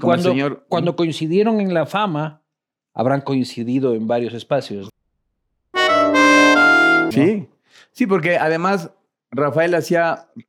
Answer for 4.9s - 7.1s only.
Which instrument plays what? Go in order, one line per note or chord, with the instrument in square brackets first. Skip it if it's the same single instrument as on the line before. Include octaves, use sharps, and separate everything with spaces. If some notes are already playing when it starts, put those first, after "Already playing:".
[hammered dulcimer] D#3 [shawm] F#4
[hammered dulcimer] G2 [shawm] E5
[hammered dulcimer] D4 A#4 [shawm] C5
[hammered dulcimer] D#4 A4 F#5
[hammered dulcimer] B2 E3 [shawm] F5